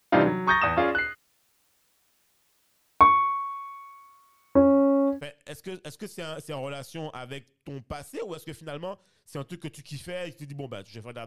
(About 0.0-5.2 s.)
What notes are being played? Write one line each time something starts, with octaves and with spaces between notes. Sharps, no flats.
C3 E3 G3 D4 D#4 F4
F#3
A#5 C#6 D#6 G6 A6 A#6
E2 D#6 E7
C#4 F4 G#4 D5
F#6 C7
C#6
C#4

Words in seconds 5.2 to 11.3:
Est-ce que est-ce que c'est en relation avec ton passé ou est-ce que finalement c'est un truc que tu kiffais et que tu te dis bon bah je vais faire